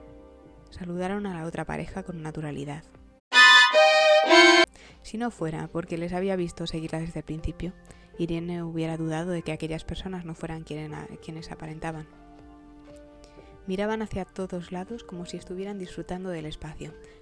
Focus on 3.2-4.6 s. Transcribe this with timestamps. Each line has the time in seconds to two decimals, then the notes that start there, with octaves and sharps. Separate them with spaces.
3.33 B5 C6 D#6 F#6 A6
3.72 D#5 G5
4.28 E4 F4 G5 C6 G6 C#7